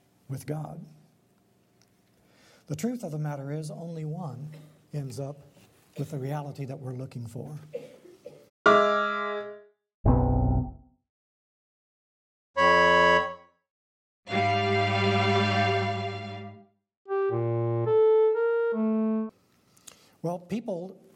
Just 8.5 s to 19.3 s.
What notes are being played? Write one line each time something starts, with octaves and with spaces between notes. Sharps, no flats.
G#3 E5 D6 F6
F#1 B1 C3 B3
F2 C#5 B5
G#2 G3 F5
G4
A#2
A4
A#4
A3